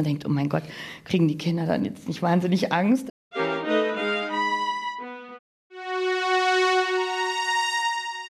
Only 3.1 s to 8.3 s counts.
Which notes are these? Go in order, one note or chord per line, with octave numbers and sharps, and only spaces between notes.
E3 C#4 G4 A#4 F5
A3 D#4 B4 D#5
G#3 D#4 F5
B5
B3
F#4
A#5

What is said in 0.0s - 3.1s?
denkt, oh mein Gott, kriegen die Kinder dann jetzt nicht wahnsinnig Angst.